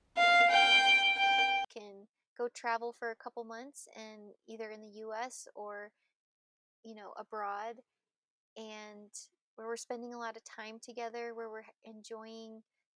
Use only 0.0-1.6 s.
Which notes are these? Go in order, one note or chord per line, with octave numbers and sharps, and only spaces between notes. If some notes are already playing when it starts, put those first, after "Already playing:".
F5
G5
G5